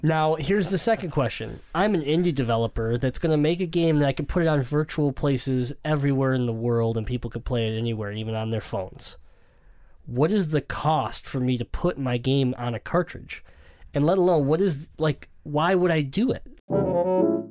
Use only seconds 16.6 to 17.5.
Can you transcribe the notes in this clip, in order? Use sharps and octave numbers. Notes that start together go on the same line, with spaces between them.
F1 E2 C#3 G3
F#3
F3
F#3
A2 F3 G#3 C#4 E4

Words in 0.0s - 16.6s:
Now, here's the second question. I'm an indie developer that's going to make a game that I can put it on virtual places everywhere in the world and people could play it anywhere, even on their phones. What is the cost for me to put my game on a cartridge? And let alone what is like why would I do it?